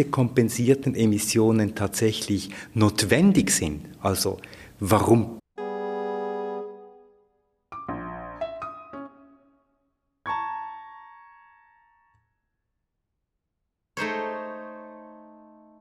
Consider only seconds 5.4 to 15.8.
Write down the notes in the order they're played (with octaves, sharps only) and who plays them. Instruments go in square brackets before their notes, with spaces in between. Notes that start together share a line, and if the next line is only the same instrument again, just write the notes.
[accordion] G3 B3 [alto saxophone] G#4
[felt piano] D6
A#1
E5
D#6
C#4
[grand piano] A5 A#5 C#6 G#6
[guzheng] A3 D#4 C5 C#5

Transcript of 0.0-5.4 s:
kompensierten Emissionen tatsächlich notwendig sind. Also warum